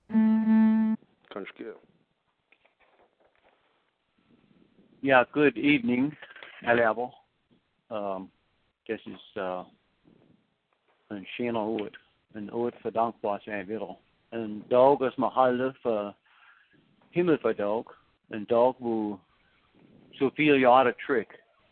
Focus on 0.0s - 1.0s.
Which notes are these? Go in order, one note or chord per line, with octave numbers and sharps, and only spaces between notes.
A3
A3